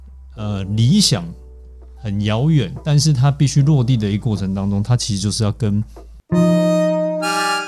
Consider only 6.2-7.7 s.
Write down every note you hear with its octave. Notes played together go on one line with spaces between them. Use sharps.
F3 D#4 D#5
G3 G#5 F6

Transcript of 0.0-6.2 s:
呃理想很遥远，但是它必须落地的一个过程当中，它其实就是要跟